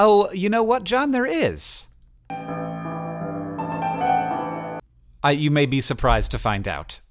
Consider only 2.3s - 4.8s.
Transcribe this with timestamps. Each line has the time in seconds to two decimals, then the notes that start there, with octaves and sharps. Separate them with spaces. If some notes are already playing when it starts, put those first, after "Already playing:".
Already playing: A1 G5
2.48 A1
2.85 E3
3.21 G2
3.58 A1 A5
3.72 A5
3.82 G5
3.94 A1
4.01 F#5
4.07 G5
4.31 E3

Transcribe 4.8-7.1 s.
I, you may be surprised to find out.